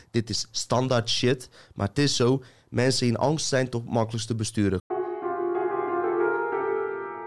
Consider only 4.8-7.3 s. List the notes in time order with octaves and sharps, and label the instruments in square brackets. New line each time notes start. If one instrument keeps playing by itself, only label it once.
[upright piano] F#4 G#4
F4 G4
F#4 G#4
F4 G4
F4 G4
G4 A4
G#4 A#4
G4 A4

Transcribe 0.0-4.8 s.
Dit is standaard shit, maar het is zo. Mensen in angst zijn toch makkelijkst te besturen.